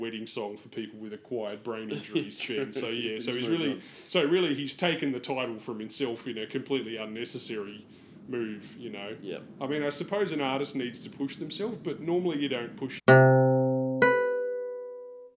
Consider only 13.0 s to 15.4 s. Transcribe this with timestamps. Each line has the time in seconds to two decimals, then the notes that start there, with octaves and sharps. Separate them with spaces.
13.08 C3
14.02 B4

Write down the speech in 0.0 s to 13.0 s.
wedding song for people with acquired brain injuries. Ben. So yeah, so He's he's really, on. so really, he's taken the title from himself in a completely unnecessary move. You know. Yeah. I mean, I suppose an artist needs to push themselves, but normally you don't push